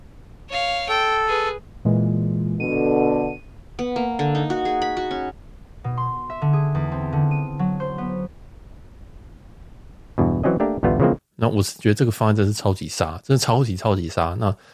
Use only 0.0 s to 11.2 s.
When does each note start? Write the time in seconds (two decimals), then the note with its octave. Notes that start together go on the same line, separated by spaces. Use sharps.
0.49 C#5 F5
0.89 A4 G5
1.27 G#4 B4
1.85 A#2 E3 G#3
2.60 B2 D3 D#7
3.79 B3
3.96 A#3
4.19 D3
4.35 D#4
4.50 F#4
4.65 G#4
4.82 B5
4.97 F#4
5.11 C#4
5.84 B2
5.97 C6
6.30 E5
6.42 D3
6.53 G#4
6.75 E2
6.92 C4
7.13 D3
7.31 D#7
7.59 F#3
7.80 C5
7.98 B3
10.18 E2 G2 B2
10.43 E3 F#3 C4 C#4 D#5
10.60 A3 A#3 D4 G4 A#4
10.83 A1 D2 G3 A3 B3 F4
11.00 C#3 E3 F3 G#3 A#3 C4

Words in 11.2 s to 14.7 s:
那我是觉得这个方案真是超级杀，真的超级超级杀。那